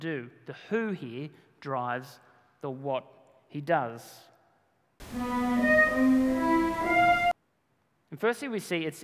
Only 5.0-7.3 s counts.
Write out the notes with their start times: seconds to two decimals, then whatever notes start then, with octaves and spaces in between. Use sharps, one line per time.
5.13 B3
5.61 D#5
5.92 C4
6.30 E4
6.86 F5